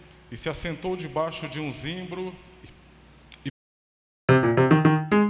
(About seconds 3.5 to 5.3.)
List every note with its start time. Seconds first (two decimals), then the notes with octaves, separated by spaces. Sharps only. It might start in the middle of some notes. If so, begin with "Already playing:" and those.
4.29 C3
4.43 A#2
4.57 C3
4.71 D#3
4.85 D#3
5.11 G#3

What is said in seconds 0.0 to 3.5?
e se assentou debaixo de um zimbro e